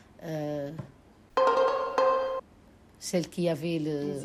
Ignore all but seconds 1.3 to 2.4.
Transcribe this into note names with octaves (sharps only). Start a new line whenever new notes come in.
C5
A#4
C5
C#5
C5